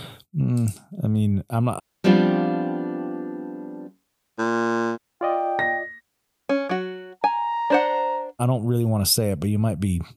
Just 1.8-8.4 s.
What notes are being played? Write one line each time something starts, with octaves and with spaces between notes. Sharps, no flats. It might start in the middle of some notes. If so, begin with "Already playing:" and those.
F3 G3 B3 C4 D4 F4
A#2
F4 D5 D#5 G5
A#6
C#4
F#3 F#4
G#5 A#5
D4 C5 F#5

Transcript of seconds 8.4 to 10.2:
I don't really want to say it, but you might be